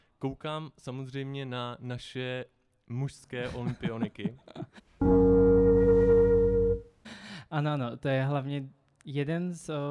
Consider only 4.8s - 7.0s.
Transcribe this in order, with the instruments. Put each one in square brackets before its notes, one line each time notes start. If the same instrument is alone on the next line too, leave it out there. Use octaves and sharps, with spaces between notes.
[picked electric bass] G#1 F#2 C#4 [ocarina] A#4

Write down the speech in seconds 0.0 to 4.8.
koukám samozřejmě na naše mužské olympioniky.